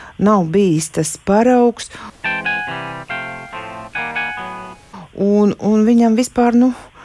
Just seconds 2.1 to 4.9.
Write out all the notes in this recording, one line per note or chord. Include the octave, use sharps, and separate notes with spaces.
E3 G#3 C4 G5 A5
F#5 G#5
C3 E3 G3
C3 F3 A3 F5 G5
A2 F3 A3 C4
D#3 G3 A#3 F#5 G#5
F#5 G#5
A2 F#3 B3